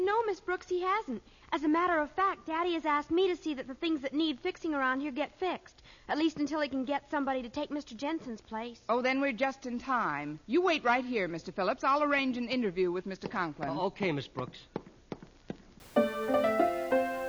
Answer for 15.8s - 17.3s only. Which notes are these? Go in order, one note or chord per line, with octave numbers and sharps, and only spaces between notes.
A3 D5
C4
D5
E5
F4
C4 C5